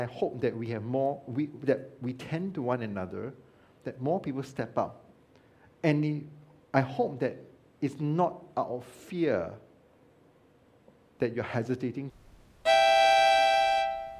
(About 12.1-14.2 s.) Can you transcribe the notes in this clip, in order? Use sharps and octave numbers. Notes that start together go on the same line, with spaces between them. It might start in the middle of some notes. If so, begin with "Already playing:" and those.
E5 G5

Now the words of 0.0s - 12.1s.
hope that we have more, we, that we tend to one another, that more people step up. And I hope that it's not out of fear that you're hesitating